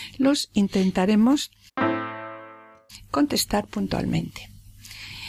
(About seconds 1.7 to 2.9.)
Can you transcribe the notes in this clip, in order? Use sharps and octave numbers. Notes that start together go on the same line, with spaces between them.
A2 C4